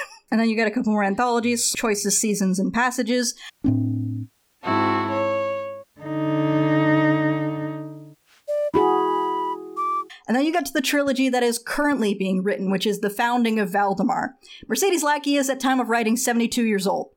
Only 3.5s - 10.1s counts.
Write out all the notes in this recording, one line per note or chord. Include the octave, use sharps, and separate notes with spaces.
A2 C4 D4
G#2 C4 E4 F#4 A5
C#5
D3 D#4
D5
E4 F#4 G#4 B5
D6